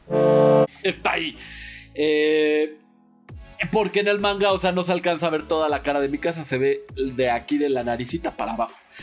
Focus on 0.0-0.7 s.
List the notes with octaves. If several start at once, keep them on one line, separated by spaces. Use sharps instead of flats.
D3 F3 A3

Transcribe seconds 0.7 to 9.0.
está ahí. Eh, porque en el manga, o sea, no se alcanza a ver toda la cara de mi casa, se ve de aquí de la naricita para abajo.